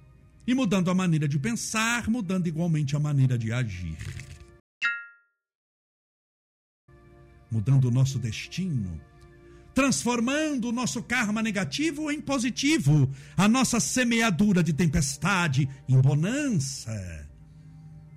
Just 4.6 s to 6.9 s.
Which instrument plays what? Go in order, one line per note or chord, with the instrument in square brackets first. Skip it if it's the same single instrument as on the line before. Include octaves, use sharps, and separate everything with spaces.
[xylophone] F6 G#6 A#6 C7 E7 F7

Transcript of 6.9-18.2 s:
Mudando o nosso destino transformando o nosso karma negativo em positivo, a nossa semeadura de tempestade em bonança.